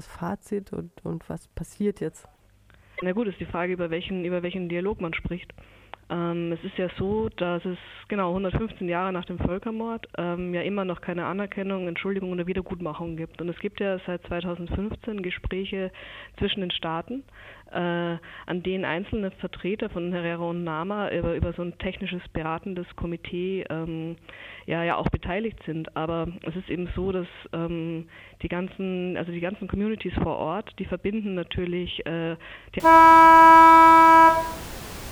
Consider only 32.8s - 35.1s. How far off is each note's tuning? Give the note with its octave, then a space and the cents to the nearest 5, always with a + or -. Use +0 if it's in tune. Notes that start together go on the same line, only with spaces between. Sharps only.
E4 -15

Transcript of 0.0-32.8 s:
das Fazit und, und was passiert jetzt? Na gut, ist die Frage, über welchen, über welchen Dialog man spricht. Ähm, es ist ja so, dass es genau 115 Jahre nach dem Völkermord ähm, ja immer noch keine Anerkennung, Entschuldigung oder Wiedergutmachung gibt. Und es gibt ja seit 2015 Gespräche zwischen den Staaten, an denen einzelne Vertreter von Herrera und Nama über, über so ein technisches beratendes Komitee ähm, ja, ja auch beteiligt sind. Aber es ist eben so, dass ähm, die ganzen, also die ganzen Communities vor Ort, die verbinden natürlich, äh, die